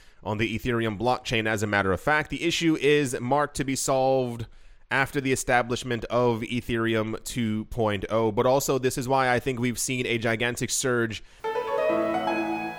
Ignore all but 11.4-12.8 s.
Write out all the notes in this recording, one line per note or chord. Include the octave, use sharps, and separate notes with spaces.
A4
B4
C#5
D#5
A2 E3 E5
E5
F#5
A2 E3 G#5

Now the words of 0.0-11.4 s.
on the Ethereum blockchain, as a matter of fact. The issue is marked to be solved after the establishment of Ethereum 2.0. But also, this is why I think we've seen a gigantic surge